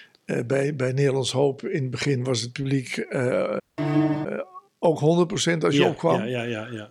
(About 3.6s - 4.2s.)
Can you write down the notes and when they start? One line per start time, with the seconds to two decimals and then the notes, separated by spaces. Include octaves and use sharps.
3.78 D3 E4
3.93 D#4
4.07 D4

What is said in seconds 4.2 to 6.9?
ook 100% als je ja, opkwam. Ja, ja, ja, ja.